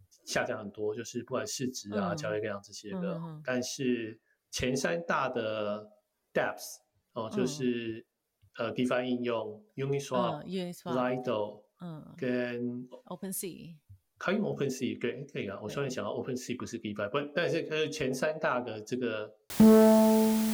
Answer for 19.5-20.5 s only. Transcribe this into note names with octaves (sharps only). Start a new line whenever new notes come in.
A3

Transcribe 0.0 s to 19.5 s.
下降很多，就是不管市值啊、嗯、交易量这些的，嗯、但是前三大的 dApps 哦，就是、嗯、呃 DeFi 应用 Uniswap、嗯、Uniswap、Lido 嗯，跟 OpenSea。可以用 OpenSea，对，可以啊。我突然想到 OpenSea 不是 DeFi，不，但是呃前三大的这个